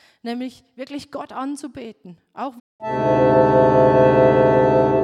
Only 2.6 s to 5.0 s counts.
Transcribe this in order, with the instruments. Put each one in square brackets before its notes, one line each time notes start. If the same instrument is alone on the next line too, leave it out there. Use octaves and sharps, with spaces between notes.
[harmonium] D2 G#2 C3 A3 E5 A5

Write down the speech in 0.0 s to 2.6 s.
Nämlich wirklich Gott anzubeten. Auch